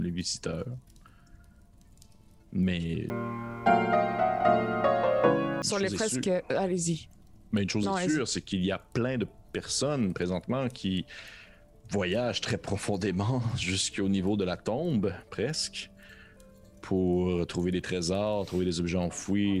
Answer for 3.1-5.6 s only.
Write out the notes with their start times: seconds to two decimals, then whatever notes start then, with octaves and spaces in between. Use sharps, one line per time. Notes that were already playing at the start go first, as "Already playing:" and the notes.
Already playing: A#2 G3
3.66 A#2 F#3 A3 F5 G5
3.92 D#5 F5
4.19 E5 F#5
4.40 F#5
4.45 A#2 F#3 A3 D#5 F5
4.84 C#5 D#5
5.03 C5 D5
5.23 C#3 E3 G#3 B4 C#5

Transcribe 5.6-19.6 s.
Sur les fresques, allez-y. Mais une chose est sûre, c'est qu'il y a plein de personnes présentement qui voyagent très profondément jusqu'au niveau de la tombe, presque pour trouver des trésors, trouver des objets enfouis,